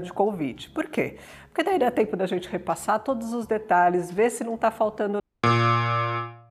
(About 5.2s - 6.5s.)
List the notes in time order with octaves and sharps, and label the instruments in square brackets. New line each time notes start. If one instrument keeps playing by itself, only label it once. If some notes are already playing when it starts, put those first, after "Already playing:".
[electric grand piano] A#2